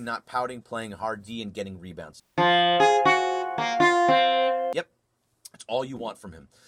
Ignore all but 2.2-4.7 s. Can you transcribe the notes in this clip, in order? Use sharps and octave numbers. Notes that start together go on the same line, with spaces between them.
F3
G#4
F#4
A#3
F4
C4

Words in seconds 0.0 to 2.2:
Not pouting, playing hard D, and getting rebounds.